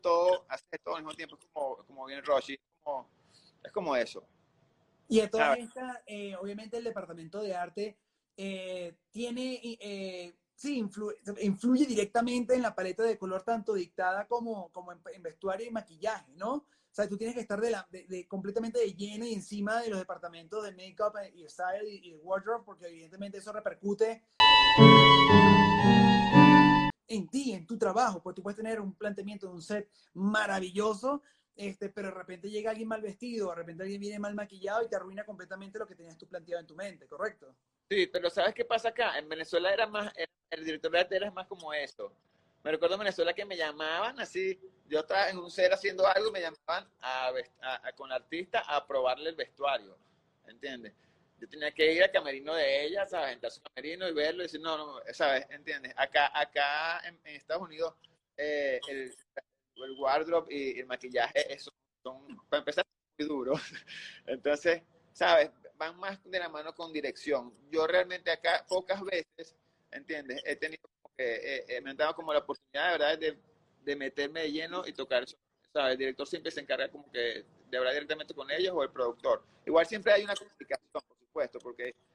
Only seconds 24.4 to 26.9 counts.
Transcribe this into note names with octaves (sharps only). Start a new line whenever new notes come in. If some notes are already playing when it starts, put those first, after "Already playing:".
Already playing: A5 B5
C#3 F3 A3 B5 C#6
G2 E3 G#3 A5 B5
B2 G3 A#3 G#5 A#5
C#3 F#3 B3 D4 A5 B5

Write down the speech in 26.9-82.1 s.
en ti, en tu trabajo, pues tú puedes tener un planteamiento de un set maravilloso, este, pero de repente llega alguien mal vestido, de repente alguien viene mal maquillado y te arruina completamente lo que tenías tú planteado en tu mente, ¿correcto? Sí, pero ¿sabes qué pasa acá? En Venezuela era más, el director de arte era más como eso me recuerdo en Venezuela que me llamaban así, yo estaba en un ser haciendo algo, me llamaban a, con la artista a probarle el vestuario, ¿entiendes? Yo tenía que ir al camerino de ella, ¿sabes? Entrar a su camerino y verlo y decir, no, no, ¿sabes? ¿Entiendes? Acá, acá en, Estados Unidos, eh, el, el, wardrobe y el maquillaje eso son, para empezar, muy duros. Entonces, ¿sabes? Van más de la mano con dirección. Yo realmente acá pocas veces, ¿entiendes? He tenido eh, eh, me han dado como la oportunidad, de verdad, de, de meterme de lleno y tocar eso. El director siempre se encarga como que de hablar directamente con ellos o el productor. Igual siempre hay una comunicación, por supuesto, porque